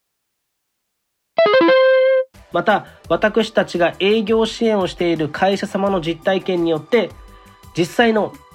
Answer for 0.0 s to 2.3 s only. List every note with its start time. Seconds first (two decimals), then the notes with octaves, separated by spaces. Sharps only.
1.38 E5
1.46 G#4
1.53 C5
1.61 E4
1.68 C5